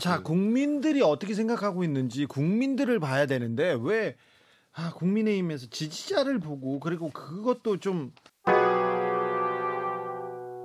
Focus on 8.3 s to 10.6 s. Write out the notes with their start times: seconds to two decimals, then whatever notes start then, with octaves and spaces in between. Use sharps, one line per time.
8.47 B2 F3 F#3 B3 F4 G4 G#4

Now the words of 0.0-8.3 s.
자 국민들이 어떻게 생각하고 있는지 국민들을 봐야 되는데 왜 아, 국민의힘에서 지지자를 보고 그리고 그것도 좀